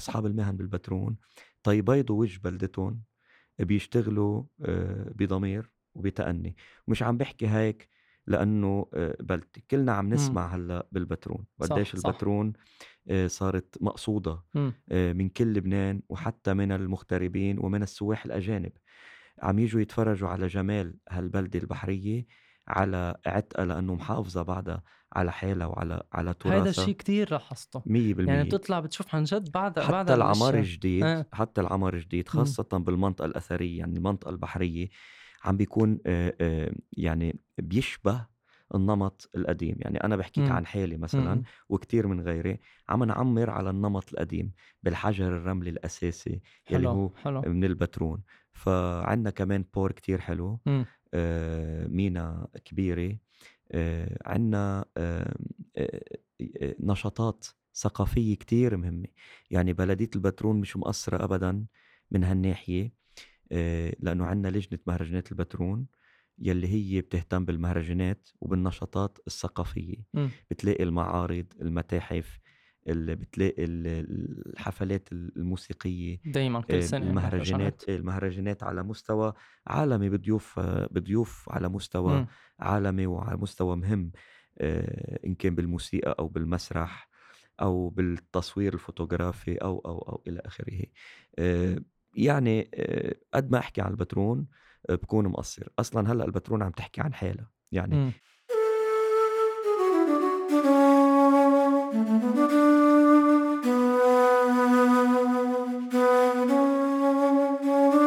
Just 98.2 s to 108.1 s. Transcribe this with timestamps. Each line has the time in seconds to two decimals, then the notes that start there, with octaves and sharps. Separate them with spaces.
98.49 B4
98.54 A4
99.64 G#4
99.78 F#4
99.92 E4
100.06 D4
100.21 F#4
100.49 D4
100.63 C#4
101.92 A3
102.06 A3
102.21 B3
102.35 D4
102.49 D4
103.63 B3
105.91 B3
106.48 C#4
107.63 C#4
107.91 D4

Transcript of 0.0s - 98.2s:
أصحاب المهن بالبترون طيبيضوا وجه بلدتهم بيشتغلوا آه، بضمير وبتأني. مش عم بحكي هيك لأنه آه، بلدتي. كلنا عم نسمع هلأ بالبترون صح، قديش صح. البترون آه، صارت مقصودة مم. من كل لبنان وحتى من المغتربين ومن السواح الأجانب. عم يجوا يتفرجوا على جمال هالبلدة البحرية على عتقها لأنه محافظة بعدها على حالها وعلى على تراثها هذا الشيء كتير لاحظته مية بالمية يعني بتطلع بتشوف عن جد بعد بعد حتى العمار الأشياء. الجديد آه. حتى العمار الجديد خاصة بالمنطقة الأثرية يعني المنطقة البحرية عم بيكون آه، آه، يعني بيشبه النمط القديم يعني أنا بحكيك مم. عن حالي مثلا مم. وكتير من غيري عم نعمر على النمط القديم بالحجر الرملي الأساسي يلي هو حلو حلو من البترون فعندنا كمان بور كتير حلو مم. آه، مينا كبيرة آه، عندنا آه، آه، آه، نشاطات ثقافية كتير مهمة يعني بلدية البترون مش مقصرة أبدا من هالناحية آه، لأنه عندنا لجنة مهرجانات البترون يلي هي بتهتم بالمهرجانات وبالنشاطات الثقافية مم. بتلاقي المعارض المتاحف اللي بتلاقي ال- الحفلات الموسيقية دايما كل آه، سنة المهرجانات المهرجانات على مستوى عالمي بضيوف بضيوف على مستوى مم. عالمي وعلى مستوى مهم آه، إن كان بالموسيقى أو بالمسرح أو بالتصوير الفوتوغرافي أو أو أو إلى آخره آه، يعني آه، قد ما أحكي عن البترون آه، بكون مقصر أصلا هلأ البترون عم تحكي عن حالها يعني.